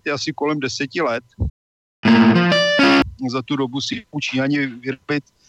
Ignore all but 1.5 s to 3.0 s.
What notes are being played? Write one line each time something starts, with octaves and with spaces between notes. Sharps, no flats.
A2 A#3
F3
D5
C#4 F4